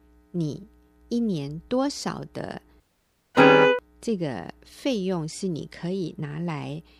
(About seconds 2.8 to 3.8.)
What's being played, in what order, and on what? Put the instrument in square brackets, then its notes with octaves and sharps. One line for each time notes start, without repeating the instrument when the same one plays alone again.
[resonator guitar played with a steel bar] D#3 G3 C#4 [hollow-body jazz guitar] C4 G#4 [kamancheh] B4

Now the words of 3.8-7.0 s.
这个费用，是你可以拿来